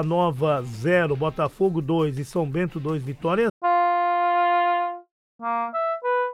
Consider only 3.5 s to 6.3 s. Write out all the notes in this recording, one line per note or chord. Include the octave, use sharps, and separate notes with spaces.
F4
A#3
E5
B4